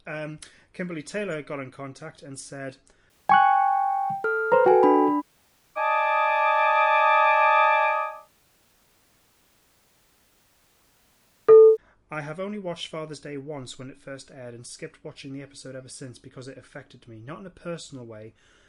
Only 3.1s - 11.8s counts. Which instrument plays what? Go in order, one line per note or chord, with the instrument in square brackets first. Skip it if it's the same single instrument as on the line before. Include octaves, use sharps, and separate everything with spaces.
[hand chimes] G5 [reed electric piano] G#5 C#6 F#6
[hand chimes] A4 F6
[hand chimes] B4 [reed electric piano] C5 A#5
[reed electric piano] F#4 A4 [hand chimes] G5 G#5
[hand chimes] D4 B5
[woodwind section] D5 D#5 G#5 A5 D6 D#6
[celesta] A4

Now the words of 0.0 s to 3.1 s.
Um, Kimberly Taylor got in contact and said,